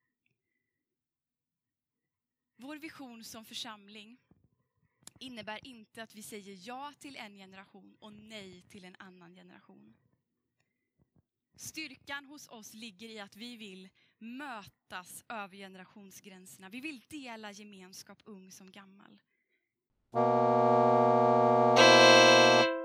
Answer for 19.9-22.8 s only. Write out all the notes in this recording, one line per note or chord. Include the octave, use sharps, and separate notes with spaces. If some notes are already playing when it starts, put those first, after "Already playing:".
B2 A#3
E4 C5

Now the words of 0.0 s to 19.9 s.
Vår vision som församling innebär inte att vi säger ja till en generation och nej till en annan generation. Styrkan hos oss ligger i att vi vill mötas över generationsgränserna. Vi vill dela gemenskap, ung som gammal.